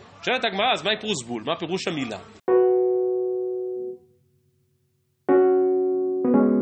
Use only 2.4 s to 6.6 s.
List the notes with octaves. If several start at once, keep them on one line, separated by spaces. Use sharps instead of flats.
F#4 B4
C#4 F#4
B3
G#3 C#4